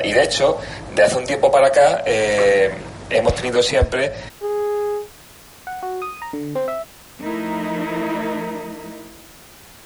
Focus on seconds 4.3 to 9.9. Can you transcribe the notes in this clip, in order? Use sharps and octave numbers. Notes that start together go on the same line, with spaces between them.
G#4
F#5
F#4
D#6
A#5
D3
C4
E5
F3 A3 D#4 E4 A#4 D#5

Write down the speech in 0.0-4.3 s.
Y de hecho, de hace un tiempo para acá, eh, hemos tenido siempre,